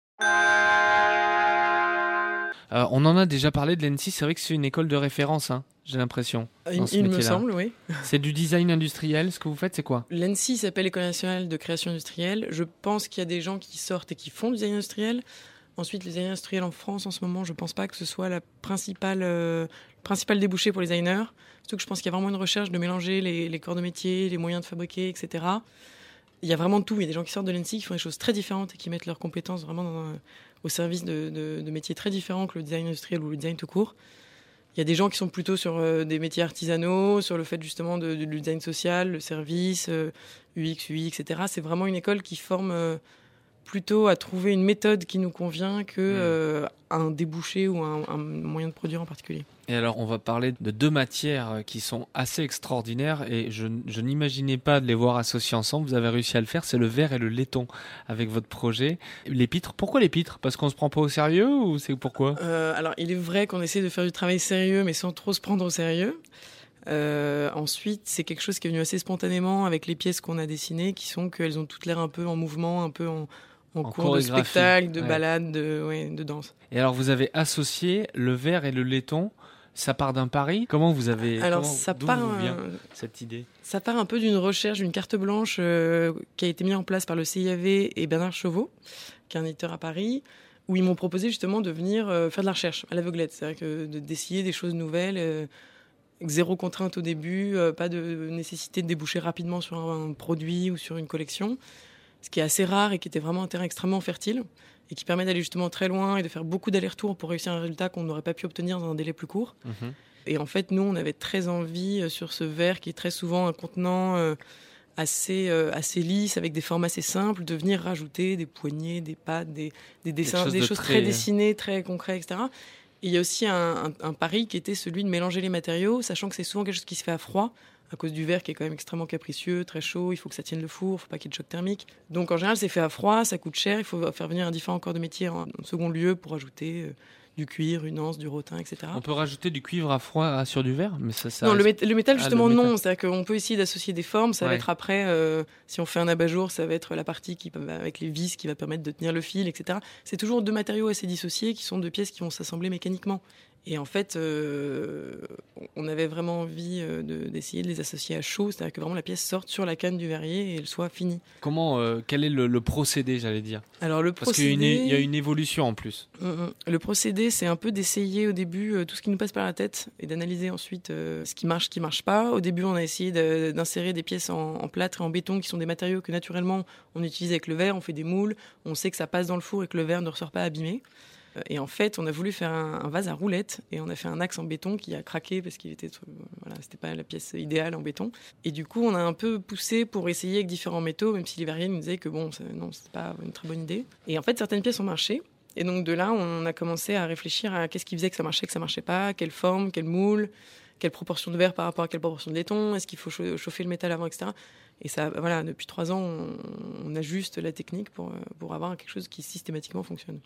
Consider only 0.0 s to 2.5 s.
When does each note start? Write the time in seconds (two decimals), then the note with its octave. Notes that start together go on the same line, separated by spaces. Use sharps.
0.21 G#3 F4 G#5 G6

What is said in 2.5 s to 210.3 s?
On en a déjà parlé de l'ENSI, c'est vrai que c'est une école de référence, hein, j'ai l'impression. Il, me semble, oui. C'est du design industriel, ce que vous faites, c'est quoi? L'ANSI s'appelle École nationale de création industrielle. Je pense qu'il y a des gens qui sortent et qui font du design industriel. Ensuite, les designers industriels en France, en ce moment, je pense pas que ce soit la principale, euh, principal débouché pour les designers. Surtout que je pense qu'il y a vraiment une recherche de mélanger les, les corps de métier, les moyens de fabriquer, etc. Il y a vraiment tout. Il y a des gens qui sortent de l'ANSI qui font des choses très différentes et qui mettent leurs compétences vraiment au service de, de- métiers très différents que le design industriel ou le design tout court. Il y a des gens qui sont plutôt sur euh, des métiers artisanaux, sur le fait justement du design social, le service, euh, UX, UI, etc. C'est vraiment une école qui forme euh, plutôt à trouver une méthode qui nous convient que euh, un débouché ou un, un moyen de produire en particulier. Et alors, on va parler de deux matières euh, qui sont assez extraordinaires et je, je n'imaginais pas de les voir associées ensemble. Vous avez réussi à le faire, c'est le verre et le laiton avec votre projet. Les pitres, pourquoi les pitres? Parce qu'on se prend pas au sérieux ou c'est pourquoi? Euh, alors, il est vrai qu'on essaie de faire du travail sérieux, mais sans trop se prendre au sérieux. Euh, ensuite, c'est quelque chose qui est venu assez spontanément avec les pièces qu'on a dessinées, qui sont qu'elles ont toutes l'air un peu en mouvement, un peu en, en, En cours de spectacle, de ouais. balade, de, ouais, de danse. Et alors, vous avez associé le verre et le laiton. Ça part d'un pari Comment vous avez Alors, comment- ça part, vous vient euh, cette idée? Ça part un peu d'une recherche, d'une carte blanche euh, qui a été mise en place par le CIAV et Bernard Chauveau, qui est un éditeur à Paris, où ils m'ont proposé justement de venir euh, faire de la recherche à l'aveuglette, c'est-à-dire que de- d'essayer des choses nouvelles, euh, zéro contrainte au début, pas de nécessité de déboucher rapidement sur un, un produit ou sur une collection, ce qui est assez rare et qui était vraiment un terrain extrêmement fertile et qui permet d'aller justement très loin et de faire beaucoup d'allers-retours pour réussir un résultat qu'on n'aurait pas pu obtenir dans un délai plus court. Mhm. Et en fait, nous, on avait très envie euh, sur ce verre qui est très souvent un contenant euh, assez, euh, assez lisse, avec des formes assez simples, de venir rajouter des poignées, des pattes, des, des dessins, des de choses très- très... dessinées, très concrets, etc. Et il y a aussi un, un, un pari qui était celui de mélanger les matériaux, sachant que c'est souvent quelque chose qui se fait à froid, à cause du verre qui est quand même extrêmement capricieux, très chaud, il faut que ça tienne le four, faut pas qu'il y ait de choc thermique. Donc en général, c'est fait à froid, ça coûte cher, il faut faire venir un différent corps de métier en, second lieu pour ajouter euh, du cuir, une anse, du rotin, etc. On peut rajouter du cuivre à froid sur du verre mais ça, ça Non, le, reste- mét- le métal, Ah, justement, le métal. non. C'est-à-dire qu'on peut essayer d'associer des formes. Ça Ouais. va être après, euh, si on fait un abat-jour, ça va être la partie qui, avec les vis qui va permettre de tenir le fil, etc. C'est toujours deux matériaux assez dissociés qui sont deux pièces qui vont s'assembler mécaniquement. Et en fait, euh, on avait vraiment envie euh, de- d'essayer de les associer à chaud, c'est-à-dire que vraiment la pièce sorte sur la canne du verrier et elle soit finie. Comment, euh, quel est le, le procédé, j'allais dire? Alors le Parce qu'il y, a une- procédé, il y a une évolution en plus. Mm, mm. Le procédé, c'est un peu d'essayer au début tout ce qui nous passe par la tête et d'analyser ensuite euh, ce qui marche, ce qui marche pas. Au début, on a essayé d'insérer des pièces en, en plâtre et en béton qui sont des matériaux que naturellement on utilise avec le verre. On fait des moules, on sait que ça passe dans le four et que le verre ne ressort pas abîmé. Euh, Et en fait, on a voulu faire un, vase à roulettes et on a fait un axe en béton qui a craqué parce qu'il était, trop- voilà, c'était pas la pièce idéale en béton. Et du coup, on a un peu poussé pour essayer avec différents métaux, même si les nous disaient que bon, non, c'était pas une très bonne idée. Et en fait, certaines pièces ont marché. Et donc de là, on a commencé à réfléchir à qu'est-ce qui faisait que ça marchait, que ça marchait pas, quelle forme, quel moule, quelle proportion de verre par rapport à quelle proportion de laiton, est-ce qu'il faut chauffer le métal avant, etc. Et ça, voilà, depuis trois ans, on, on, ajuste la technique pour, pour avoir quelque chose qui systématiquement fonctionne.